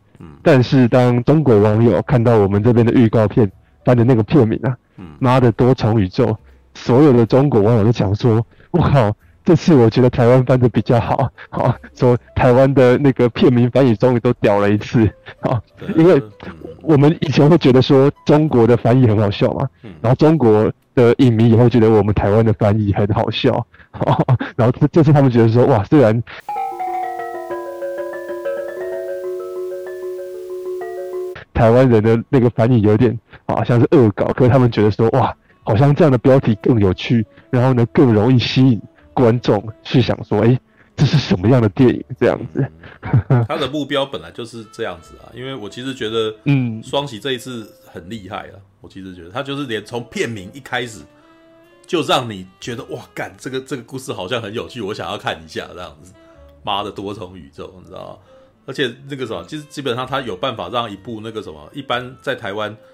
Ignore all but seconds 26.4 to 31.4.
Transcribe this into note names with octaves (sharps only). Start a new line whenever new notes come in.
G#5
A#4 G5
F4
F#5
F4
F#5
A#4 F5
A#4 F5
F4 E5
F4 D5
C#5
C#5
F4 D5
F4 D#5
F4 D5
A#4 C#5
C#5 D5
D#5
F#4 E5
C#5 E5
C#5
F#4
A#4
F#4
C#5
F#4 D#5
F#4
C#5
A4
F#4
F#4
A4 F5
C#5
F#4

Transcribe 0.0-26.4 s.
嗯，但是当中国网友看到我们这边的预告片翻的那个片名啊，嗯，妈的多重宇宙，所有的中国网友都讲说，我靠，这次我觉得台湾翻的比较好，好， 说台湾的那个片名翻译终于都屌了一次，好，因为我们以前会觉得说中国的翻译很好笑嘛，然后中国的影迷也会觉得我们台湾的翻译很好笑。哦，然后这这次他们觉得说，哇，虽然